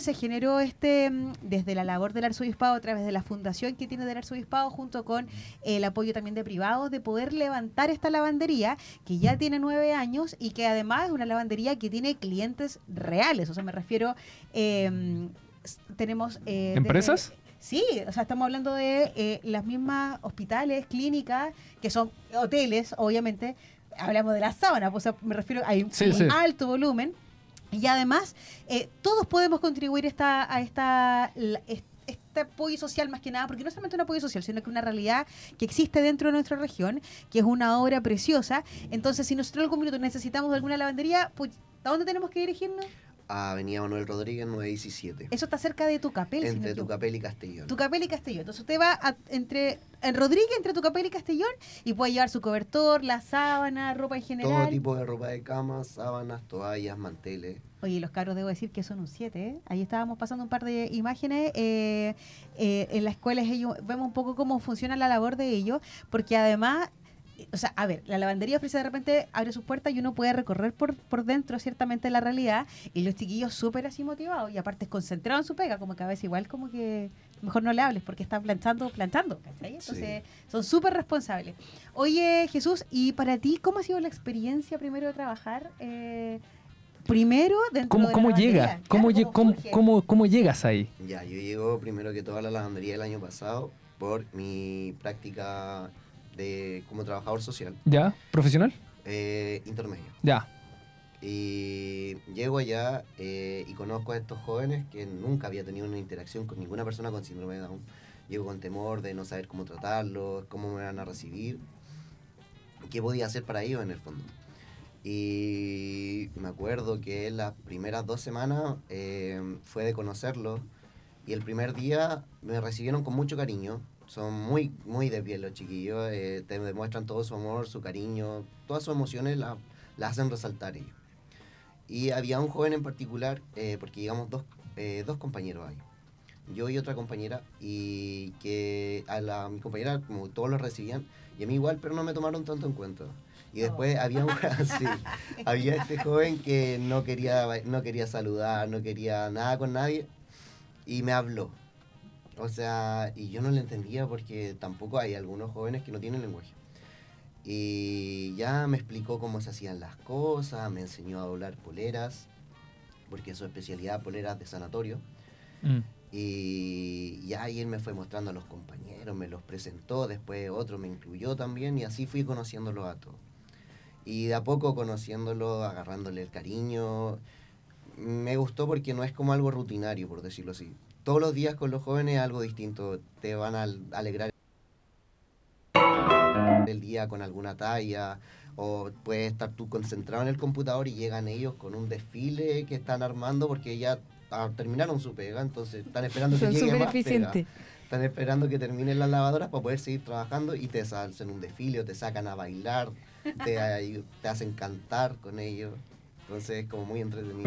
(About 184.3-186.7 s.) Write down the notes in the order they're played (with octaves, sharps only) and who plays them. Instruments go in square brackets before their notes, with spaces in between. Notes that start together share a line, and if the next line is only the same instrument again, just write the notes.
[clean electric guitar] E3 C#5 [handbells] A5 B5 E6
[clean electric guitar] C2 D3
[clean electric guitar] E2 E5 [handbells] G4 C6 D#6
[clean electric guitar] G#2
[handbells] D4 E5 F5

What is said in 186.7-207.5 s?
el día con alguna talla, o puedes estar tú concentrado en el computador y llegan ellos con un desfile que están armando porque ya ah, terminaron su pega, entonces están esperando que llegue más pega. eficientes. Están esperando que terminen las lavadoras para poder seguir trabajando y te hacen un desfile o te sacan a bailar, te, te hacen cantar con ellos. Entonces es como muy entretenido.